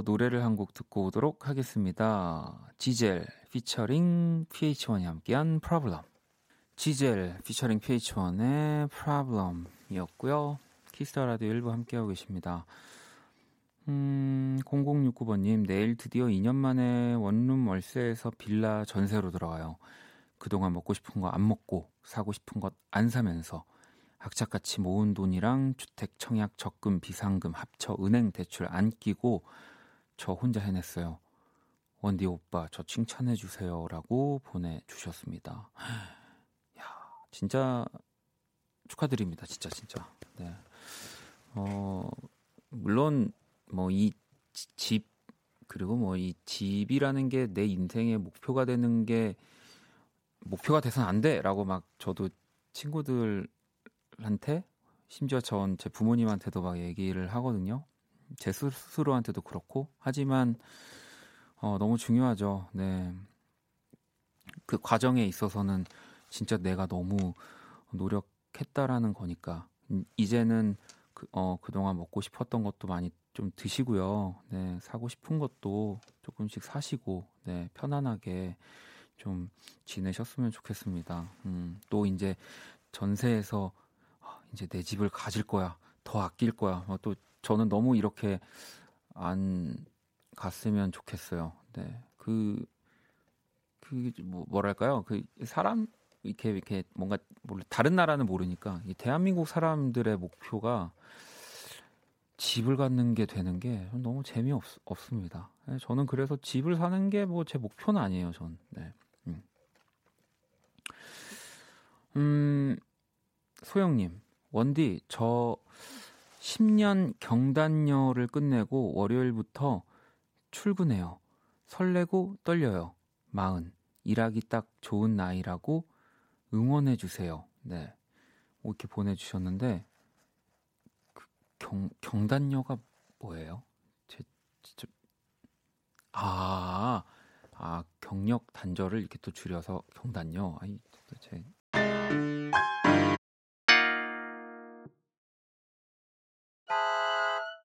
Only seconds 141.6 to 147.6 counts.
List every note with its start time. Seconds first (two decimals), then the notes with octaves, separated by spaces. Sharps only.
141.74 C2 G#3 A6
142.10 D3
142.53 G#5 C6 G6 G#6
142.84 G2 D3 E3 G3 D#4 F4
143.68 A#3 D#4 F4 F#5
146.70 G#4 C5 E5 A5 B5 F#6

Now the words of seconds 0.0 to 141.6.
노래를 한곡 듣고 오도록 하겠습니다. 지젤 피처링 pH-1이 함께한 Problem. 지젤 피처링 pH-1의 Problem이었고요. 키스 더 라디오 1부 함께하고 계십니다. 음, 0069번님, 내일 드디어 2년 만에 원룸 월세에서 빌라 전세로 들어가요. 그동안 먹고 싶은 거안 먹고, 사고 싶은 것안 사면서, 악착같이 모은 돈이랑 주택 청약 적금 비상금 합쳐 은행 대출 안 끼고, 저 혼자 해냈어요. 원디 오빠, 저 칭찬해주세요. 라고 보내주셨습니다. 진짜 축하드립니다. 진짜 진짜. 네. 어 물론 뭐이집 그리고 뭐이 집이라는 게내 인생의 목표가 되는 게 목표가 돼서는 안 돼라고 막 저도 친구들한테 심지어 전제 부모님한테도 막 얘기를 하거든요. 제 스스로한테도 그렇고 하지만 어 너무 중요하죠. 네. 그 과정에 있어서는 진짜 내가 너무 노력했다라는 거니까 음, 이제는 그, 어, 그동안 먹고 싶었던 것도 많이 좀 드시고요. 네, 사고 싶은 것도 조금씩 사시고, 네, 편안하게 좀 지내셨으면 좋겠습니다. 음, 또 이제 전세에서 아, 이제 내 집을 가질 거야. 더 아낄 거야. 어, 또 저는 너무 이렇게 안 갔으면 좋겠어요. 네. 그, 그, 뭐, 뭐랄까요. 그 사람, 이렇게 이렇게 뭔가 다른 나라는 모르니까 이 대한민국 사람들의 목표가 집을 갖는 게 되는 게 너무 재미없 없습니다. 네, 저는 그래서 집을 사는 게뭐제 목표는 아니에요. 전. 네. 음. 음 소영님 원디 저 10년 경단녀를 끝내고 월요일부터 출근해요. 설레고 떨려요. 마흔. 일하기 딱 좋은 나이라고 응원해 주세요. 네. 뭐 이렇게 보내 주셨는데 그경 경단녀가 뭐예요? 제 진짜 아, 아 경력 단절을 이렇게 또 줄여서 경단녀. 아니 제